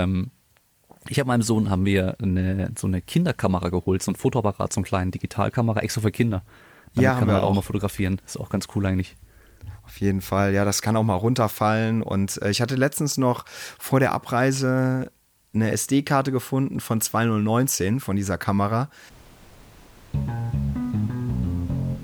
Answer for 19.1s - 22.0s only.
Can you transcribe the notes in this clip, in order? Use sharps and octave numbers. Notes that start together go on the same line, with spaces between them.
C#2
A#2
C#2
B3
G#2
B2
B1
F2
F1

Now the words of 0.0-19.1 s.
ähm, ich habe meinem Sohn haben wir eine, so eine Kinderkamera geholt, so ein Fotoapparat, so eine kleine Digitalkamera, extra für Kinder. Damit ja, kann man halt auch mal fotografieren. Das ist auch ganz cool eigentlich. Auf jeden Fall, ja, das kann auch mal runterfallen. Und äh, ich hatte letztens noch vor der Abreise eine SD-Karte gefunden von 2019 von dieser Kamera